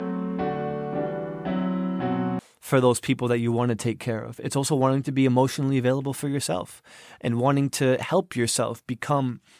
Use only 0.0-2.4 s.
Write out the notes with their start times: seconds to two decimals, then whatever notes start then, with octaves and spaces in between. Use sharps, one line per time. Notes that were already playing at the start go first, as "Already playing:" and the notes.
Already playing: F#3 A3 C4 F#4
0.38 D3 A3 D4 F#4
0.92 E3 G3 D4 F#4
1.45 F#3 C4 E4
1.99 B2 F#3 C4 F#4